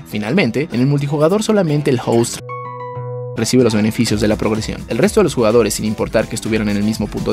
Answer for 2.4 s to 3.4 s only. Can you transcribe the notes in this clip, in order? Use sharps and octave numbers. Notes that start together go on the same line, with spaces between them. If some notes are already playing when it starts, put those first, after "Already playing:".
Already playing: B2
C#6
B3 B5
B5
B2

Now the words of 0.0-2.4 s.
Finalmente, en el multijugador solamente el host